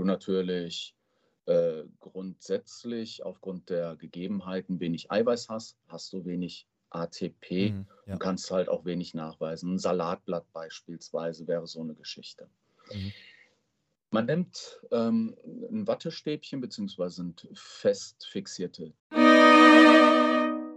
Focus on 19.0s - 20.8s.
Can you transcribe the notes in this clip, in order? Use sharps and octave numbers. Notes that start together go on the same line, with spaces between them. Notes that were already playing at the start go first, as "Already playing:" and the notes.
B3 D#4 D5 D#5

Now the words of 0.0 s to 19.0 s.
natürlich äh, grundsätzlich aufgrund der Gegebenheiten wenig Eiweiß hast, hast du wenig ATP mhm, ja. und kannst halt auch wenig nachweisen. Ein Salatblatt beispielsweise wäre so eine Geschichte. Mhm. Man nimmt ähm, ein Wattestäbchen beziehungsweise sind fest fixierte